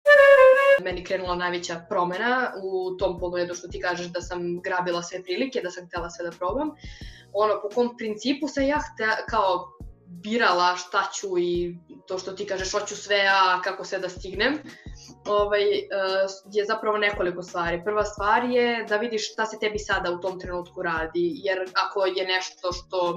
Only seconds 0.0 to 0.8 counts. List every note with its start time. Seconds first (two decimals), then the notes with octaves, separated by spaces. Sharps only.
0.06 D5
0.17 C#5
0.36 C5
0.54 C#5